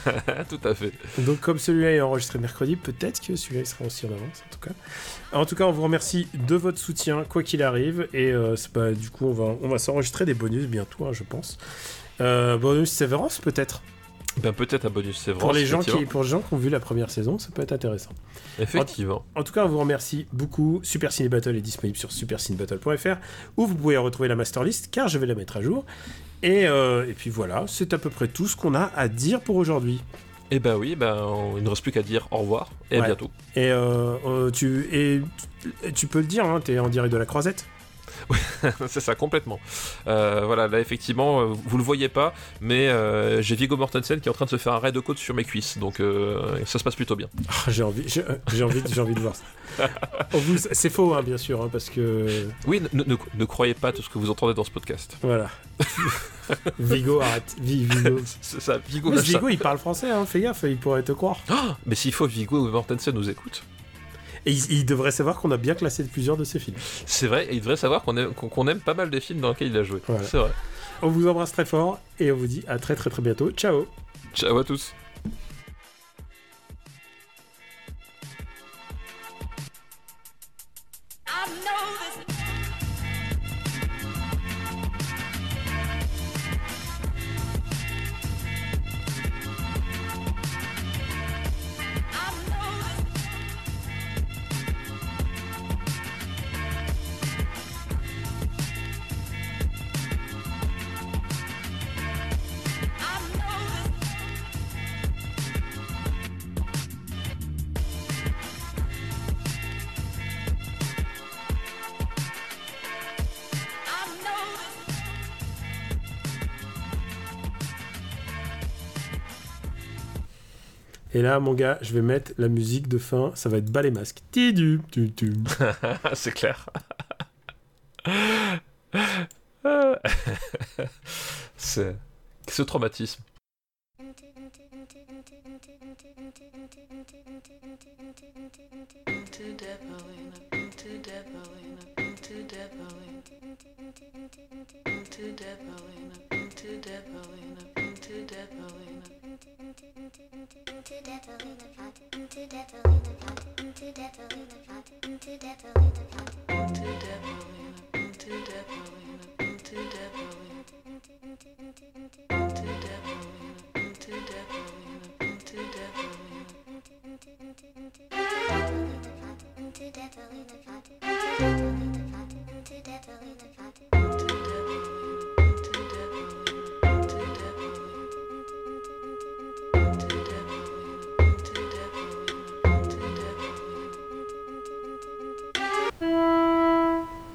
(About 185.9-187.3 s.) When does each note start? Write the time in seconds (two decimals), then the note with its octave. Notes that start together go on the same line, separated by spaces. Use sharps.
186.02 E4